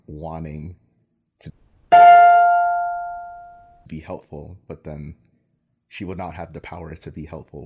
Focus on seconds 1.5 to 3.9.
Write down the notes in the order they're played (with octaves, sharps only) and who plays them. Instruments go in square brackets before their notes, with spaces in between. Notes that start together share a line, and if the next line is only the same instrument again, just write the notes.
[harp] F5 A5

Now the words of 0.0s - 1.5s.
wanting to